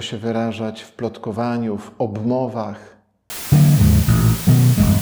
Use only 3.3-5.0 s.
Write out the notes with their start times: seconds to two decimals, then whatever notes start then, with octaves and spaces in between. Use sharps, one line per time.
3.52 D3 E3 F#3 A#3
3.79 D#2 G#2 C#3 F3
4.08 A1 A#2
4.47 B2 D#3 F#3
4.78 E1 C#2 G2 G#3